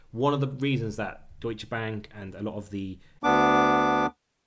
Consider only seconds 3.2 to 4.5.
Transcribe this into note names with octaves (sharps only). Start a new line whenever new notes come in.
D2 B3 D4 D6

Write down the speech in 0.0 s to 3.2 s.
One of the reasons that Deutsche Bank and a lot of the